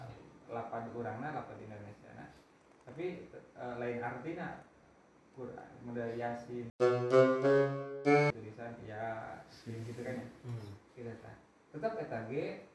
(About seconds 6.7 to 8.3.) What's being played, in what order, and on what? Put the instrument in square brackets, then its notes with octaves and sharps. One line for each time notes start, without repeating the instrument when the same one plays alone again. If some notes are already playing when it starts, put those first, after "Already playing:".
[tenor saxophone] B2
C3
C#3
D3